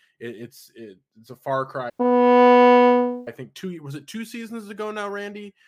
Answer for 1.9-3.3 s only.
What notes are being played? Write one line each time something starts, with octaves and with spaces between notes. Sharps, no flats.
B3